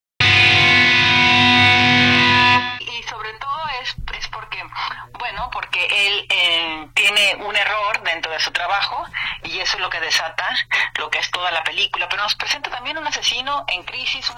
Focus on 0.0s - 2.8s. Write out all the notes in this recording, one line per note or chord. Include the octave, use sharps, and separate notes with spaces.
B3 F4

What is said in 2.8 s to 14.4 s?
Bueno, porque él eh, tiene un error dentro de su trabajo y eso es lo que desata lo que es toda la película, pero nos presenta también un asesino en crisis, un